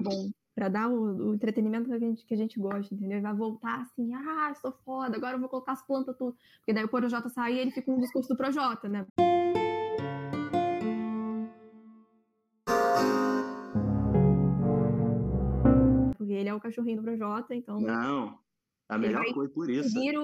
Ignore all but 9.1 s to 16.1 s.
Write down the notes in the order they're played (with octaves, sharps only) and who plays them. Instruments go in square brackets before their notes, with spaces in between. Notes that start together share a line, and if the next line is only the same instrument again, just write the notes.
[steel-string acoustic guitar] F4
A4
C#3
D4
F4
A3
[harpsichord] F3 G#3 A#3 C#4 F4 G4
G#3 C4 C#4 D#4 F#4
[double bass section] C#2 B2 [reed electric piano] G#2 G#3
[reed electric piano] C#3 F#3 G#4
[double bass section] A#2 D3
C2 B2
[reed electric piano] A#2 C4 D4